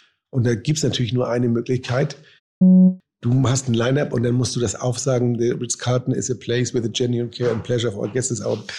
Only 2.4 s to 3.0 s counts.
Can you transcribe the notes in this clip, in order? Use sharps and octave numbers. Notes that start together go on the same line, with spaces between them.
F#3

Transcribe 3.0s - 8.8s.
Du hast ein Line-Up und dann musst du das aufsagen. The Ritz-Carlton is a place with a genuine care and pleasure of our guests is our